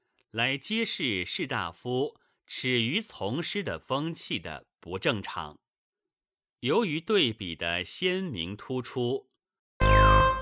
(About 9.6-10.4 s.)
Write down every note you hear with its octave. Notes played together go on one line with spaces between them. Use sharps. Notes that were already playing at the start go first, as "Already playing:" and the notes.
G#1 C5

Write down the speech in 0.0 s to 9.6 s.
来揭示士大夫耻于从师的风气的不正常。由于对比的鲜明突出，